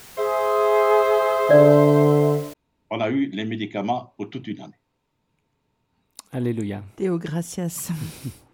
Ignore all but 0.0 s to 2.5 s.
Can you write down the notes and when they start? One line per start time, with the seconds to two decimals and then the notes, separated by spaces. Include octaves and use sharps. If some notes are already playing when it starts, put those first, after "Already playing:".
0.18 G#4 C5 E5
1.50 D3 D5